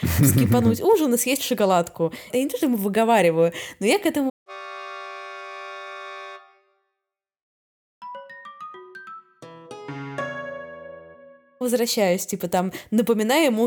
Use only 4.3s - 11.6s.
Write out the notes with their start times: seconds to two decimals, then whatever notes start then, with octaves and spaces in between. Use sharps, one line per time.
4.48 G4 D5 F5 C#6 D#6 F6
8.02 B5
8.15 C#5
8.30 A#6
8.45 D6
8.61 D#6
8.74 F#4
8.95 G6
9.07 E6
9.42 E3
9.71 G#4
9.88 C#3
10.18 E2 C#5 G#6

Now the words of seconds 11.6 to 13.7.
возвращаюсь, типа там, напоминаю ему